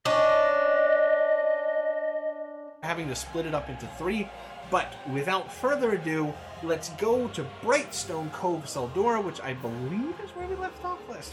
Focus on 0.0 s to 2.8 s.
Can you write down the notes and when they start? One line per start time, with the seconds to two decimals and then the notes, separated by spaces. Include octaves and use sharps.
0.05 C#4 D4 D#5